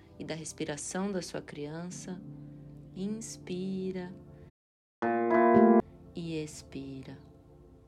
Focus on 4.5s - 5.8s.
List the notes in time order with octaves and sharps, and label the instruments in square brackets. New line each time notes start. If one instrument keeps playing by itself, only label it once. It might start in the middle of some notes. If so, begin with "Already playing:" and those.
[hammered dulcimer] A#2
A#2 E4
[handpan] A3 G4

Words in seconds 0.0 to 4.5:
e da respiração da sua criança, inspira